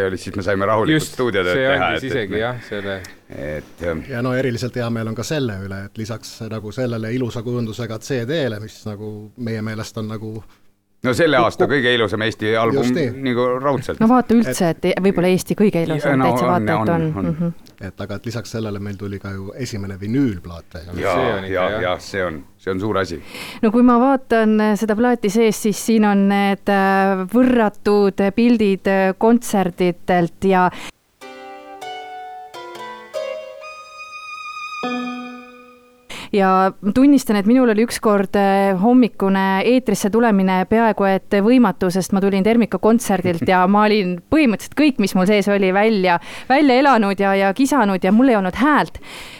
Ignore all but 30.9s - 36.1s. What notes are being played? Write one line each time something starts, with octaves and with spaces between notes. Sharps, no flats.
C4 D4 G4
A4 F#5
F4 B4 C5
A3 B4
C4 C5 C#5 D#5
D#6
B3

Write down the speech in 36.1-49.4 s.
ja tunnistan, et minul oli ükskord hommikune eetrisse tulemine peaaegu et võimatu, sest ma tulin Termika kontserdilt ja ma olin põhimõtteliselt kõik, mis mul sees oli, välja, välja elanud ja, ja kisanud ja mul ei olnud häält